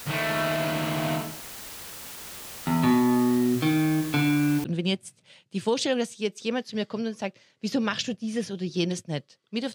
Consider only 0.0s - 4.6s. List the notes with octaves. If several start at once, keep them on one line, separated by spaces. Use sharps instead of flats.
D#2 A3
E2
B2
D#3
D3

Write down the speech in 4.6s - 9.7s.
Und wenn jetzt die Vorstellung, dass jetzt jemand zu mir kommt und sagt, wieso machst du dieses oder jenes nicht? Mit auf